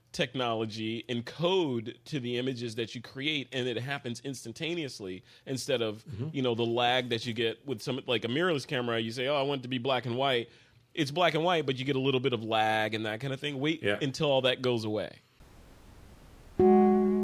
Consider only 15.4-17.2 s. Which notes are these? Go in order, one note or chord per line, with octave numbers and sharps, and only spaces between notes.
G#3 F#4